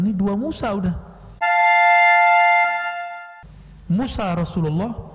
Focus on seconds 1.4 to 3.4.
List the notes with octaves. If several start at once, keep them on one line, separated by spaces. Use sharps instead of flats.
F5 A5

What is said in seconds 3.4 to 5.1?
Musa Rasulullah,